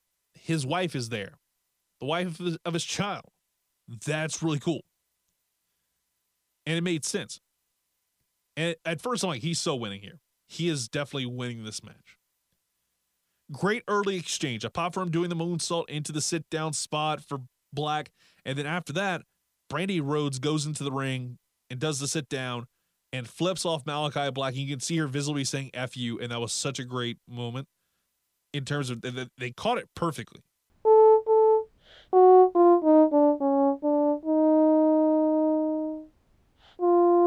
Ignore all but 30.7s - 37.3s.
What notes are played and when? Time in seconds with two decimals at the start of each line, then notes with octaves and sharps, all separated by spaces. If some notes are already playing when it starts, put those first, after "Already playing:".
30.85 A4
31.28 A4
32.13 F#4
32.55 F4
32.84 D#4
33.12 D4
33.41 C#4
33.83 D4
34.25 D#4
36.82 F4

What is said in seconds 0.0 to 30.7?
his wife is there, the wife of his, of his child. That's really cool. And it made sense. And at first, I'm like, he's so winning here. He is definitely winning this match. Great early exchange. For him doing the moonsault into the sit down spot for Black. And then after that, Brandi Rhodes goes into the ring and does the sit down and flips off Malakai Black. And you can see her visibly saying F you. And that was such a great moment in terms of they caught it perfectly